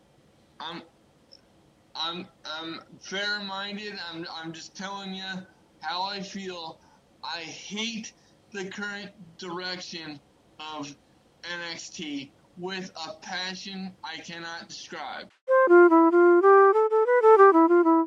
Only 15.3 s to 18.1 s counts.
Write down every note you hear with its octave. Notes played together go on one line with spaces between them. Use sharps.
C5
F4
E4
F4
G4
A4
A4
B4
A4
G4
E4
F4
E4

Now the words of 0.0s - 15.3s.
I'm I'm I'm fair-minded. I'm I'm just telling you how I feel. I hate the current direction of NXT with a passion I cannot describe.